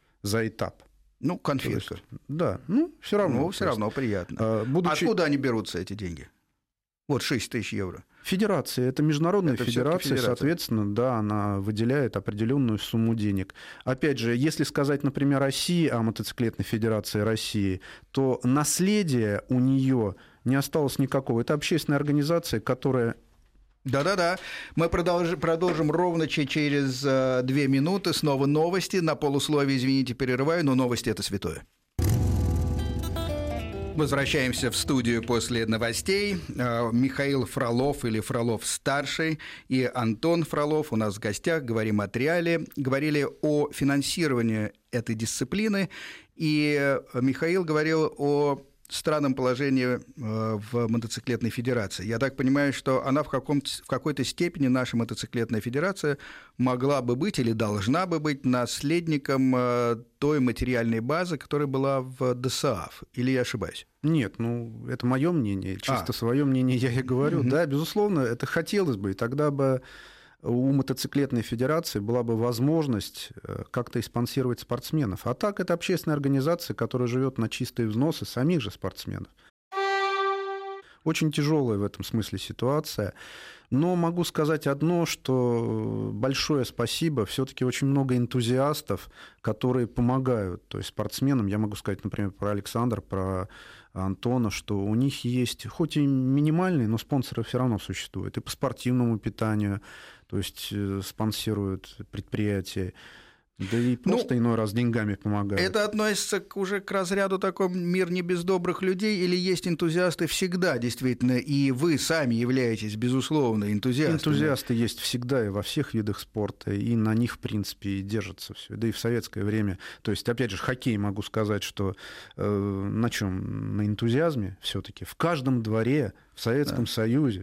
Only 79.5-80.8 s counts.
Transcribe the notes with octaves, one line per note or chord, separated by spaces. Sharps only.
G4